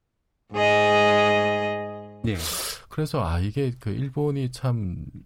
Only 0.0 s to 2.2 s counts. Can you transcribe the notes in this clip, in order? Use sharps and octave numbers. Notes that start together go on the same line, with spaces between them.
G#2 G#4 D#5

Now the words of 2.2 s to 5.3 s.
네. 그래서 아 이게 그 일본이 참